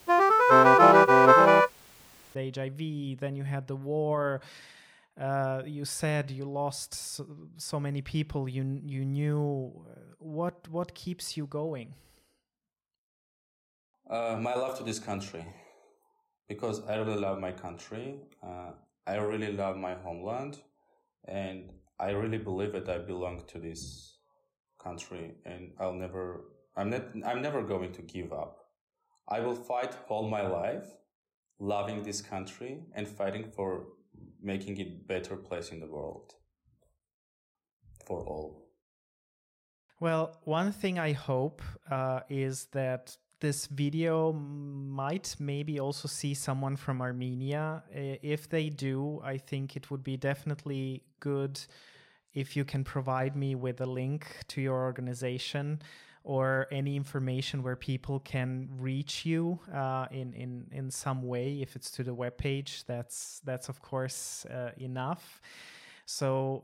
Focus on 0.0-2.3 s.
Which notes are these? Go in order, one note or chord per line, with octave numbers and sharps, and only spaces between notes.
F4
G4
A4
B4
C3 A4 C5
G4 B4
E3 G3 F4 A4
G4 B4
C3 G4 B4
A4 C5
E3 G3
B4 D5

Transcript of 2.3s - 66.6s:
HIV. Then you had the war. Uh, you said you lost so, so, many people you you knew. What what keeps you going? Uh, my love to this country, because I really love my country. Uh, I really love my homeland, and I really believe that I belong to this country, and I'll never. I'm not. I'm never going to give up. I will fight all my life, loving this country and fighting for making it better place in the world for all. Well, one thing I hope uh, is that this video might maybe also see someone from Armenia. If they do, I think it would be definitely good if you can provide me with a link to your organization or any information where people can reach you uh, in in in some way. If it's to the web page, that's that's of course uh, enough. So,